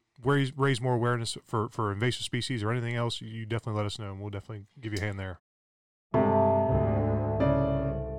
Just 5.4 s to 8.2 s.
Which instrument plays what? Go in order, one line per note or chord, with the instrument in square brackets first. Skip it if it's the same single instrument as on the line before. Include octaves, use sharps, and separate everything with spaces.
[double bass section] G2 G#3 [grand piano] C3 [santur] A3
[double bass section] D2 G#2 D3
[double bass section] C2 [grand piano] C#3 D5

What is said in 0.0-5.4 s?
raise raise more awareness for for invasive species or anything else, you definitely let us know, and we'll definitely give you a hand there.